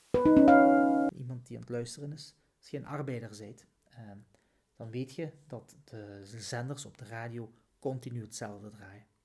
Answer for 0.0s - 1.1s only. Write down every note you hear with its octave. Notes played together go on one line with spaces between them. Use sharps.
B4
D#4
C#4
F5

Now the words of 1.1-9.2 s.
iemand die aan het luisteren is, als je een arbeider bent, eh, dan weet je dat de zenders op de radio continu hetzelfde draaien.